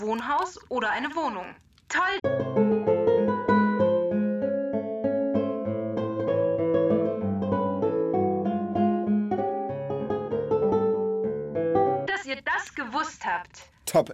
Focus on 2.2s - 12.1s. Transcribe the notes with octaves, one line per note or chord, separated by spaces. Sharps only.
C3 C#5
C5
G#3 A4
G#4
F3 A4
A#4
G#3
B4
G#3 B4
F3 C5
G#3
C#4
A3
C#4
A3 C5
A2
A2 C5
C5
E3 C#5
E3
C#5
A3 D5
C5
G2
C5
C#4 B4
E3 A4
G2 F#4
G#3 F4
G#3 F4
G#3
F#4
C#4 G4
C#3
G#4
D2
G#4
D2 A#4
A4
G3
A4
G3
D2
E3
G4
C#3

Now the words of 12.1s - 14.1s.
dass ihr das gewusst habt. Top,